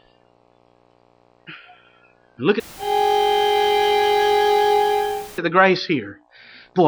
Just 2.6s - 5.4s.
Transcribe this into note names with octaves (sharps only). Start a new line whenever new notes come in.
G#4 G5